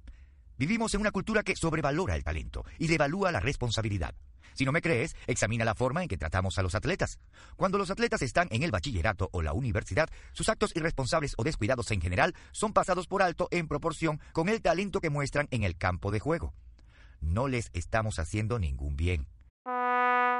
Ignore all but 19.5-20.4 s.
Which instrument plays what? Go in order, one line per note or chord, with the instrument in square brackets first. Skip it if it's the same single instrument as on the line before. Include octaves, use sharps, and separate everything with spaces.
[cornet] B3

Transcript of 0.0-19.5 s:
Vivimos en una cultura que sobrevalora el talento y devalúa la responsabilidad. Si no me crees, examina la forma en que tratamos a los atletas. Cuando los atletas están en el bachillerato o la universidad, sus actos irresponsables o descuidados en general son pasados por alto en proporción con el talento que muestran en el campo de juego. No les estamos haciendo ningún bien.